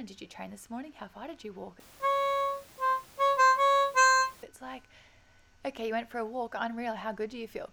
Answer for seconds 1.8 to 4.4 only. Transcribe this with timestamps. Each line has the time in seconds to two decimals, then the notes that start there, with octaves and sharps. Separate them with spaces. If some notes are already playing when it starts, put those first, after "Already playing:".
2.03 C#5
2.80 C5
3.19 C#5
3.38 C5
3.58 C#5
3.96 C5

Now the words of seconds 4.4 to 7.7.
It's like, okay, you went for a walk. Unreal. How good do you feel?